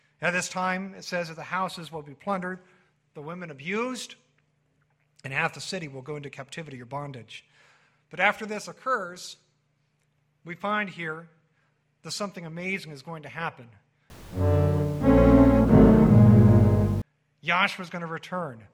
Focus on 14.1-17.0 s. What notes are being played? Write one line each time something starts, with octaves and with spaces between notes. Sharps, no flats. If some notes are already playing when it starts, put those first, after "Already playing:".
F#2 D3
A#1 A3 C4 C#4
G#1 C3 D#3 F#3 A3
G1 A#2 G#3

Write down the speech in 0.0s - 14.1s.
At this time, it says that the houses will be plundered, the women abused, and half the city will go into captivity or bondage. But after this occurs, we find here that something amazing is going to happen.